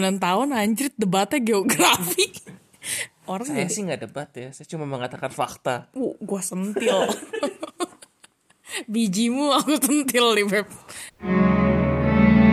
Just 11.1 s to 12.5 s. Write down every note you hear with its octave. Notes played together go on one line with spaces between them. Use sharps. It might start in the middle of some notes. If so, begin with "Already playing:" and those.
D#2 C#3 E3 F#3 G#3
G3 A3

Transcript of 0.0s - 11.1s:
9 tahun anjir debatnya geografi. Orang saya jadi sih nggak debat ya saya cuma mengatakan fakta uh, gue sentil. Bijimu aku sentil nih beb.